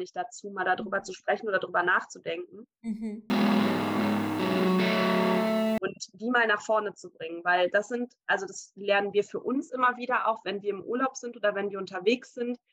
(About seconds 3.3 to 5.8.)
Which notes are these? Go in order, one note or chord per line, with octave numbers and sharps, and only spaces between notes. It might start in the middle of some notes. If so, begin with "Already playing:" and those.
Already playing: F#3 G#3 B3
G#2
G#2
F#3
F#3 A3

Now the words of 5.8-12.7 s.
und die mal nach vorne zu bringen, weil das sind, also das lernen wir für uns immer wieder, auch wenn wir im Urlaub sind oder wenn wir unterwegs sind,